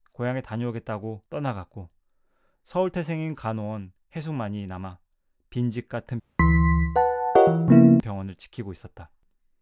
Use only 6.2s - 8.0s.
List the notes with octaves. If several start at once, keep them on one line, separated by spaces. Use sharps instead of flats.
D2 E3 C6 B6
B4 F#5 A5
F4 G4 A#4 C#5 D#5 F#5
E3
C#3 F3 A#3 B3 E4